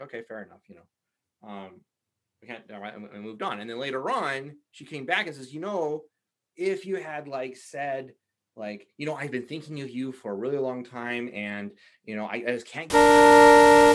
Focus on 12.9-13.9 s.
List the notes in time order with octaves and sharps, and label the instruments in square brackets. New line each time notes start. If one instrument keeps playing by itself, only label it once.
[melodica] D4 A#4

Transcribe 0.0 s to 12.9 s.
okay, fair enough, you know. Um, we can't, all right, I moved on. And then later on, she came back and says, you know, if you had like said, like you know i've been thinking of you for a really long time and you know i, I just can't